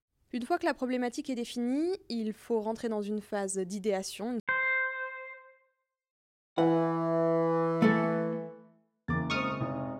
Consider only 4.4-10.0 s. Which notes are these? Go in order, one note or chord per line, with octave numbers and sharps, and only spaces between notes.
C5
E3 F#5
A3 A4
F#1 E2 C#3 A#3 D6 A6
G#3 C4 C#6 D#6 F6
F1 D#4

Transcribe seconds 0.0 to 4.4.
Une fois que la problématique est définie, il faut rentrer dans une phase d'idéation, une